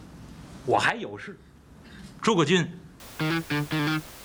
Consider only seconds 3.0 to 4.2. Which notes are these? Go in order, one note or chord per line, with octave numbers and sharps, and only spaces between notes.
D#3
E3
D3
D#3
D3
D#3